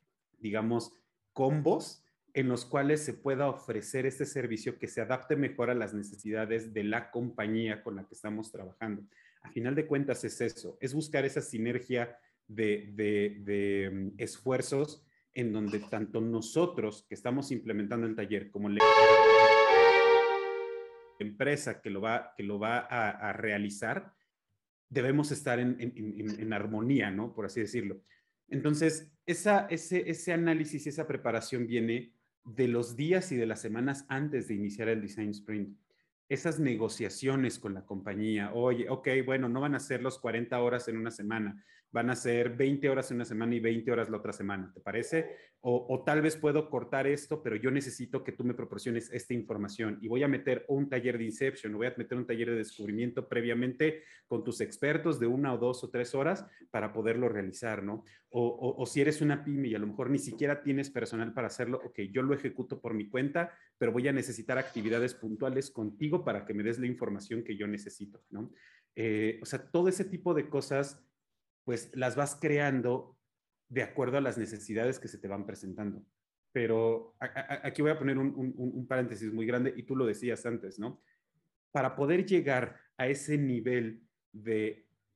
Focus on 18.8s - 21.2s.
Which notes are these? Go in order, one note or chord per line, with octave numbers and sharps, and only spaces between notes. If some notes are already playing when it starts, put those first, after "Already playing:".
Already playing: A4 C#5
A4 C#5
G4 A#4